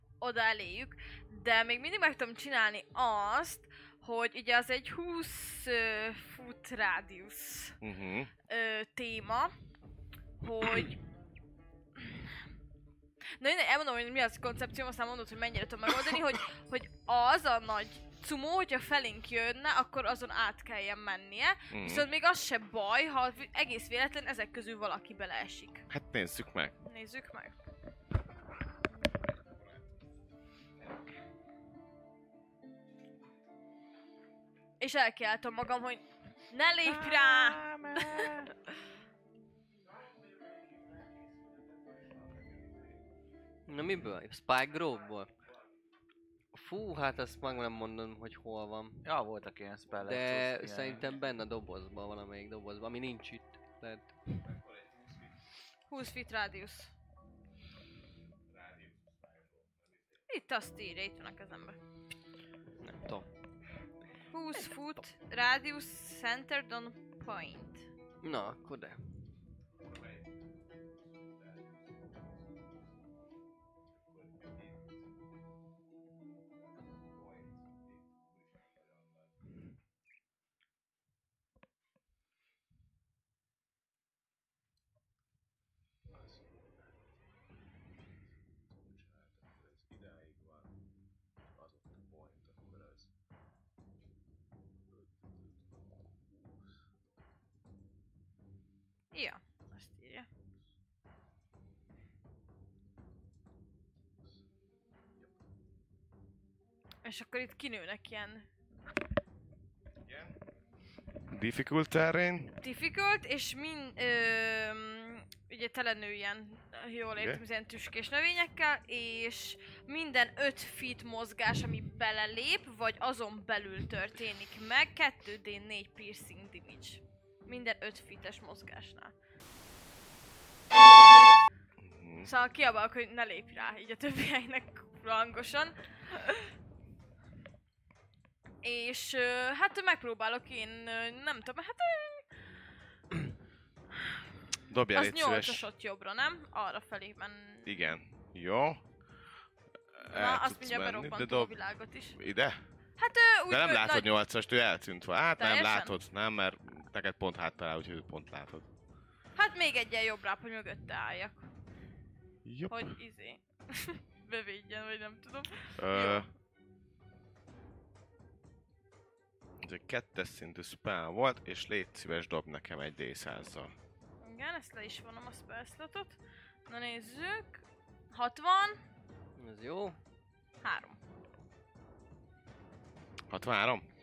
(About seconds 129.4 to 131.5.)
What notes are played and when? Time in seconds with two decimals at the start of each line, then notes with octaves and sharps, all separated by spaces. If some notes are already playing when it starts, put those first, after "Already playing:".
130.73 A5 C#6